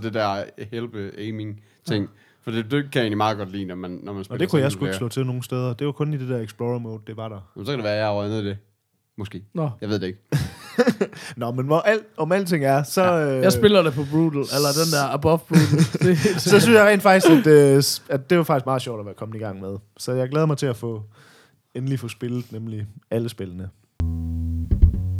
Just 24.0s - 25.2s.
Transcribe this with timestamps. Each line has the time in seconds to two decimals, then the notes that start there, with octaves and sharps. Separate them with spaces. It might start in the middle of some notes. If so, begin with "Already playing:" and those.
Already playing: E2
24.71 F#2
24.82 E2
24.94 F#2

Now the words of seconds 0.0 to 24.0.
det der help aiming ting. For det, det kan jeg egentlig meget godt lide, når man, når man spiller og det kunne jeg sgu ikke slå til nogen steder. Det var kun i det der Explorer mode, det var der. Men så kan det være, at jeg har det. Måske. Nå, Jeg ved det ikke. Nå, men hvor alt, om alting er, så... Ja. Øh, jeg spiller det på Brutal, eller den der Above Brutal. Det Så synes jeg rent faktisk, at, øh, at det var faktisk meget sjovt at være kommet i gang med. Så jeg glæder mig til at få endelig få spillet nemlig alle spillene.